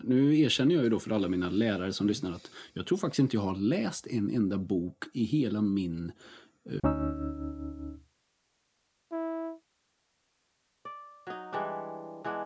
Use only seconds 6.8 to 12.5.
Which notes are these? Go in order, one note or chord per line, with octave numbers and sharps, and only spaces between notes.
D2 C#4 D#4 E6
E4
D5
F#3 D#4
E3 G3 G#3 D4
E3 G#3 B3 D4